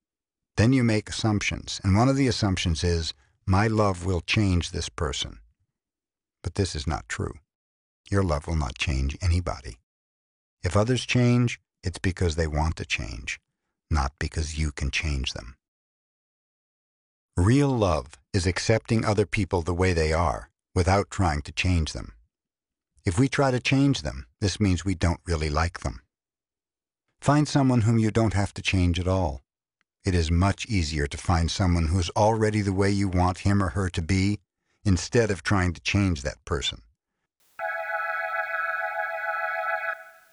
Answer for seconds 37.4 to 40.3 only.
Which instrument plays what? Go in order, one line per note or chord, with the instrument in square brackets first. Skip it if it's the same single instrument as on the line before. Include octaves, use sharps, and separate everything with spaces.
[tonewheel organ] E5 F#5 G#5